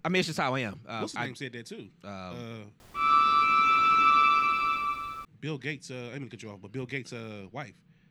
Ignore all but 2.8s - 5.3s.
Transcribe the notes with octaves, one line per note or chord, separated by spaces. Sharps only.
D6 E6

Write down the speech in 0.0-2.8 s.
I mean, it's just how I am. Uh, What's the I- name said that too? um, uh,